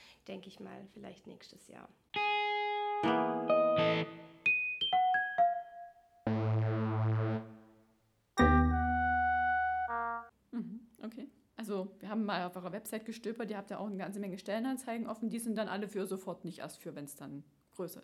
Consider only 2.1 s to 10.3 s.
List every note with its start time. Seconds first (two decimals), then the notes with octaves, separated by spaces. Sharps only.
2.16 G#4
3.03 E3 A#3 B3
3.50 D#5
3.78 E3 A4
4.46 D#7
4.81 G7
4.93 F#5
5.14 G#6
5.38 F5
6.27 A2
8.38 D#2 B3 G4 A#6
8.72 F#5
9.88 A#3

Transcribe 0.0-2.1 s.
denke ich mal vielleicht nächstes Jahr.